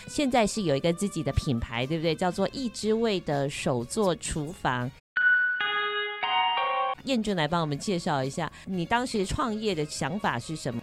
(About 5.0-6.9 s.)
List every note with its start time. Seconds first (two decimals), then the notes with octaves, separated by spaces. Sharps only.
5.17 F#6
5.61 G#4
6.23 F#5 A#5 C6
6.57 C5 C#5 G5 C#6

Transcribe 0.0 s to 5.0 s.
现在是有一个自己的品牌，对不对？叫做“一之味”的手作厨房。